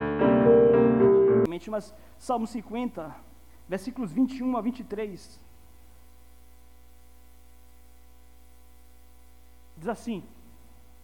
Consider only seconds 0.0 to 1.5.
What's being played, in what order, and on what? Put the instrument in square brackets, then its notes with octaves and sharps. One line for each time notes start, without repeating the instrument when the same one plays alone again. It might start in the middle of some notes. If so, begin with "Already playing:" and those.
Already playing: [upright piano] D2
C3 G3 A#3
[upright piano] D2 [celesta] A#4
[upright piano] C3 G3 A#3
[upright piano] C2 [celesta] G4
[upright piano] A#2 A3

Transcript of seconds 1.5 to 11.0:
mente, mas Salmo 50, versículos 21 a 23. Diz assim: